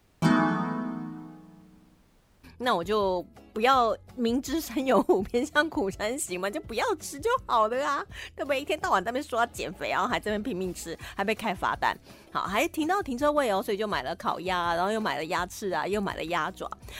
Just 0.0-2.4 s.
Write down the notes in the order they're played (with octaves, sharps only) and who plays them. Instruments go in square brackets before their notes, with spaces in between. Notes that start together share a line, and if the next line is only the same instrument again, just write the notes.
[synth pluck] E3 F#3 G#3 A3 B3 D#4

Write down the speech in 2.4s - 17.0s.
那我就。不要明知山有虎， 偏向虎山行嘛，就不要吃就好了啊，对不对？一天到晚在那边说要减肥，然后还在那边拼命吃，还被开罚单。好，还停到停车位哦，所以就买了烤鸭，然后又买了鸭翅啊，又买了鸭爪。